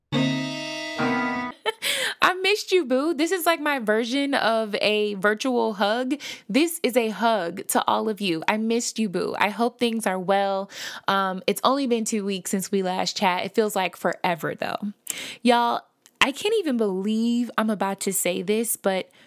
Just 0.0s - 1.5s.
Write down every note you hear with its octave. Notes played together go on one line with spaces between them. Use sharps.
D3 A#3 C4 D#4 E5
C3 D#3 A#3 B3 F#5 G5 D#6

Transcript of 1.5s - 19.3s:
I missed you, boo. This is like my version of a virtual hug. This is a hug to all of you. I missed you, boo. I hope things are well. Um, it's only been two weeks since we last chat. It feels like forever, though. Y'all, I can't even believe I'm about to say this, but